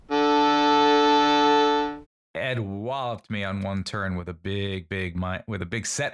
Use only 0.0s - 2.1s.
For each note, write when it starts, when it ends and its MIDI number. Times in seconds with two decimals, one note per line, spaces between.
0.11 2.00 50
0.11 2.00 69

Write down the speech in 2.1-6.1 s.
Ed walloped me on one turn with a big, big mi- with a big set